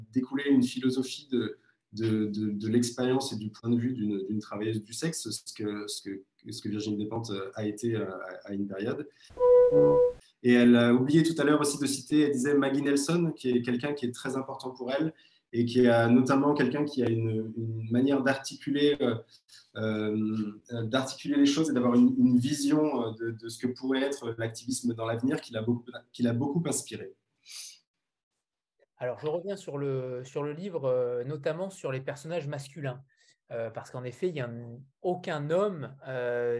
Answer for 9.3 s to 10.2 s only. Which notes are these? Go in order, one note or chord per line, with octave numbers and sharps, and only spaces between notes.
B4
D2 D3 B4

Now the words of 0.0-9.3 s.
découler une philosophie de, de, de, l'expérience et du point de vue d'une, travailleuse du sexe, ce que, ce que, Virginie Despentes a été à, à une période.